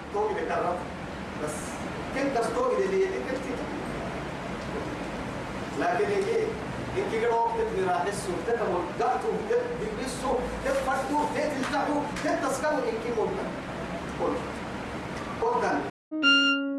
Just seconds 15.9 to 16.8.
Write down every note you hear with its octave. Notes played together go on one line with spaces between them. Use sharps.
D#4
C#4 F6